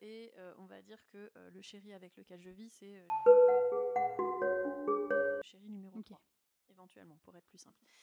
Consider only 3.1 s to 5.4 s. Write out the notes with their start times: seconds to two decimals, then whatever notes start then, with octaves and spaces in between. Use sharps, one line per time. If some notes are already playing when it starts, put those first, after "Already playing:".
Already playing: A5
3.26 B4
3.48 F#5
3.72 G#4
3.96 F#5
4.19 F#4
4.42 C#5
4.65 D4
4.88 G#4
5.11 C#5